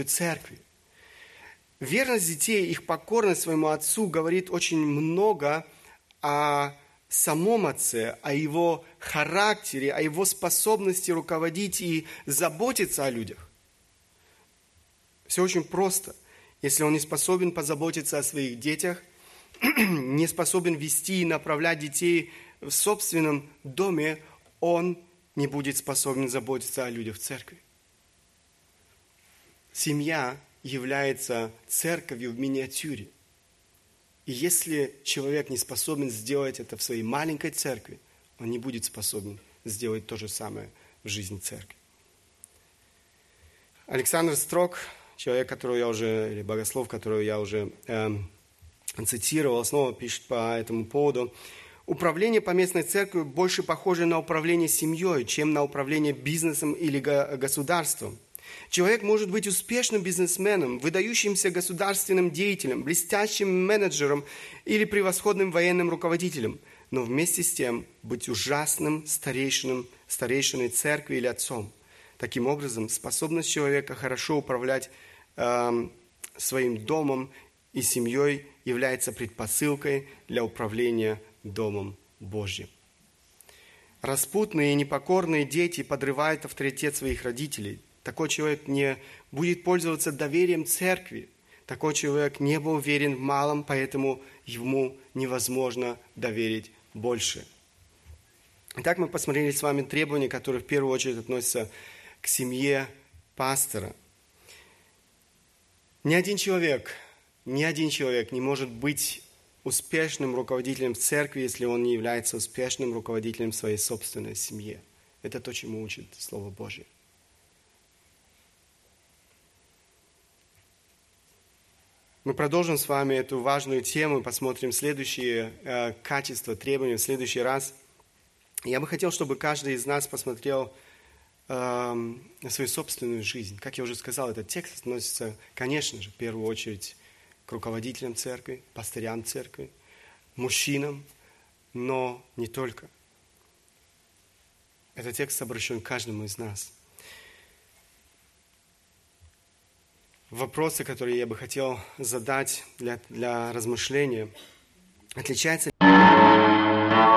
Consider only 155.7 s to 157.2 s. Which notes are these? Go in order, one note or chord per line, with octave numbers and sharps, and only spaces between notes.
F#2
G#2
G#2
A2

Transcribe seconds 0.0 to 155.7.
церкви. Верность детей, их покорность своему отцу говорит очень много о самом отце, о его характере, о его способности руководить и заботиться о людях. Все очень просто. Если он не способен позаботиться о своих детях, не способен вести и направлять детей в собственном доме, он не будет способен заботиться о людях в церкви. Семья является церковью в миниатюре. И если человек не способен сделать это в своей маленькой церкви, он не будет способен сделать то же самое в жизни церкви. Александр Строк, человек, которого я уже, или богослов, которого я уже эм, цитировал, снова пишет по этому поводу. Управление по местной больше похоже на управление семьей, чем на управление бизнесом или государством. Человек может быть успешным бизнесменом, выдающимся государственным деятелем, блестящим менеджером или превосходным военным руководителем, но вместе с тем быть ужасным старейшином, старейшиной церкви или отцом. Таким образом, способность человека хорошо управлять э, своим домом и семьей является предпосылкой для управления домом Божьим. Распутные и непокорные дети подрывают авторитет своих родителей– такой человек не будет пользоваться доверием церкви. Такой человек не был уверен в малом, поэтому ему невозможно доверить больше. Итак, мы посмотрели с вами требования, которые в первую очередь относятся к семье пастора. Ни один человек, ни один человек не может быть успешным руководителем в церкви, если он не является успешным руководителем своей собственной семье. Это то, чему учит Слово Божье. Мы продолжим с вами эту важную тему, посмотрим следующие э, качества, требования в следующий раз. Я бы хотел, чтобы каждый из нас посмотрел э, свою собственную жизнь. Как я уже сказал, этот текст относится, конечно же, в первую очередь к руководителям церкви, пастырям церкви, мужчинам, но не только. Этот текст обращен к каждому из нас– вопросы, которые я бы хотел задать для, для размышления. Отличается